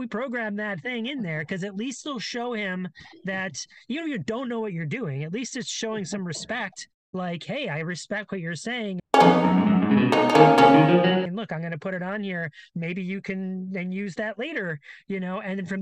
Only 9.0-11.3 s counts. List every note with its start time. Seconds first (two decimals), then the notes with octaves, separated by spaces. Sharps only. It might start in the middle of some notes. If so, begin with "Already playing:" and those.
9.14 C#4
9.20 F2 B3 D#4
9.44 F#2
9.58 G#2
9.67 F#2
9.82 G#2
9.91 C#3
9.97 B2
10.12 B3 D#4
10.30 D#4
10.35 D#3 A#3 C#4
10.58 C#3 A#3 C#4
10.74 D#3
10.89 F3
11.04 F#3